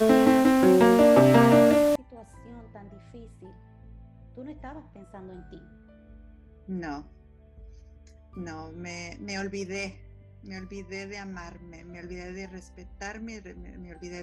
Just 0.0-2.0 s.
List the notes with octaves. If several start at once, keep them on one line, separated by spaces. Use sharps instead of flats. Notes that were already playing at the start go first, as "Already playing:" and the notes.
Already playing: A3
C4
C4
C4
F#3
A#3
D4
C3
A#3
D4
D4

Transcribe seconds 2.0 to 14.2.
situación tan difícil, tú no estabas pensando en ti. No, no, me, me olvidé, me olvidé de amarme, me olvidé de respetarme, me, olvidé